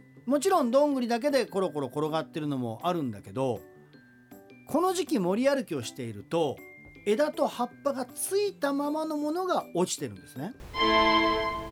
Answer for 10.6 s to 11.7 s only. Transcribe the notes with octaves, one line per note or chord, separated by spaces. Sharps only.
A3 E4 A4 C6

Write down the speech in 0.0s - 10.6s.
もちろんどんぐりだけでコロコロ転がってるのもあるんだけどこの時期森歩きをしていると枝と葉っぱがついたままのものが落ちてるんですね。